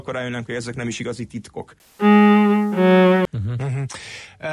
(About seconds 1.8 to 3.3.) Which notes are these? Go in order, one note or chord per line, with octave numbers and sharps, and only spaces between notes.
G#3
F#3